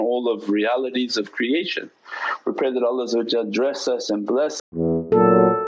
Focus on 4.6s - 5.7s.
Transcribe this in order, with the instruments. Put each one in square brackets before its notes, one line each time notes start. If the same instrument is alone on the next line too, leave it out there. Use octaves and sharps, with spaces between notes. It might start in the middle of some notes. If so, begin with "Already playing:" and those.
[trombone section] E2
[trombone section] B1 A#2 F#3 [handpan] A4